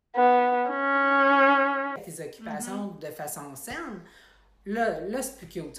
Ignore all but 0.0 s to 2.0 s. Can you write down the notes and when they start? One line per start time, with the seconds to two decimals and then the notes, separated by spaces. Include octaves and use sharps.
0.16 B3
0.70 C#4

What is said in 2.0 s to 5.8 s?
tes occupations mm-hmm. de façon saine, Là, là c'est plus cute.